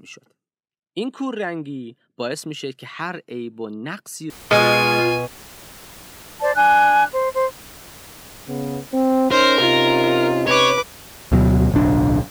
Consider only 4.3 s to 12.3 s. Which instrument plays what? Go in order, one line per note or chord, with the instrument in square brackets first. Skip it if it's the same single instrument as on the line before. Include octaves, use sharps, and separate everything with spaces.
[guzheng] B2 [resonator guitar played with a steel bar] G#3 [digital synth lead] F4 [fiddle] G#5
[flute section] C5 D5 A5
D4 G#5 F#6
C5
C5
[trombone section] C#3 B3
C4
[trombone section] C#4 D#4 [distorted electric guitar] A#4 [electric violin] C5
[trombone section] C3 C#4 D#4 [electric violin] F4
[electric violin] B4 D6 [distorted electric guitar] C#5
[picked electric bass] D2 B2 F#3
D1 B1 D4